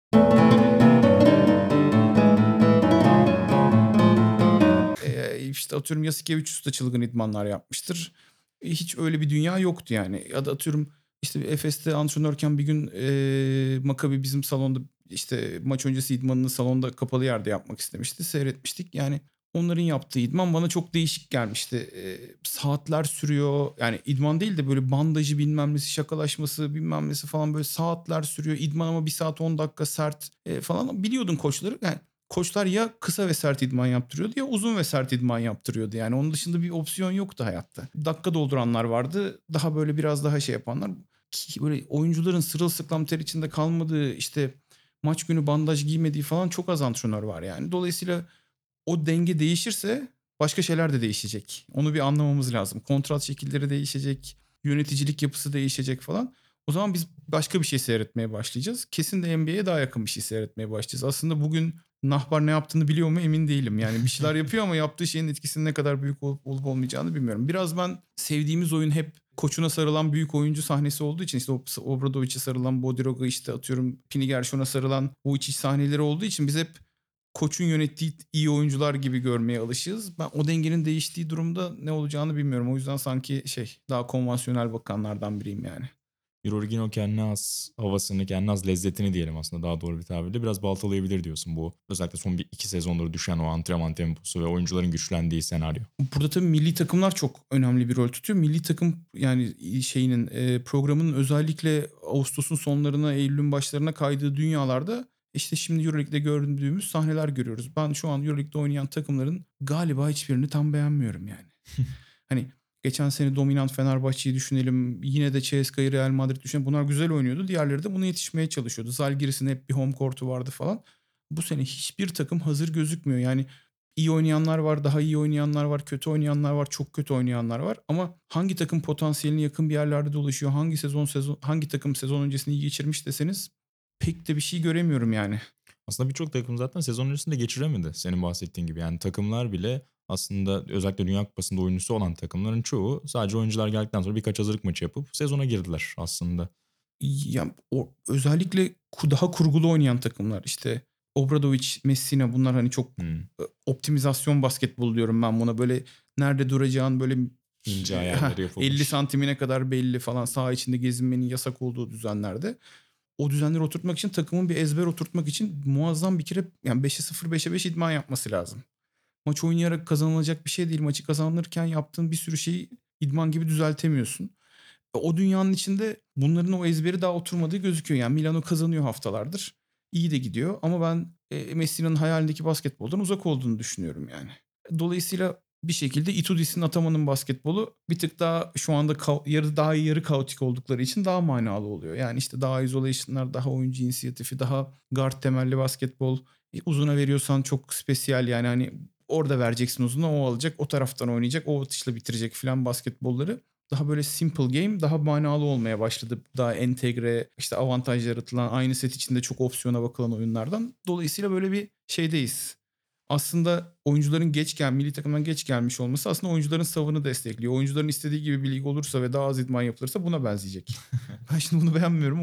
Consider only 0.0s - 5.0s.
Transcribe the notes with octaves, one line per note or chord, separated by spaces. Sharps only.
E2 A3
A3
C3 E3
C4
E2 B3
C3 E3 A#3
G2 C#4
D4
D3 G3 D#4
G2 D#4
D3 G3
A2
E3 G#3
A2
E3 G#3
F#2 D#4
E4
C#3 F3 G#3 D#4
F#2 C#4
C#3 F3 G#3
A2
F3 G#3
A2
F3 G#3
F#2 D#4